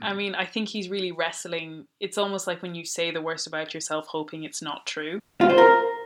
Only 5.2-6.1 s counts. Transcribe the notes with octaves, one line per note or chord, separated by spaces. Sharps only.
F4
C5
A#4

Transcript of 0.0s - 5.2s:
I mean, I think he's really wrestling. It's almost like when you say the worst about yourself, hoping it's not true.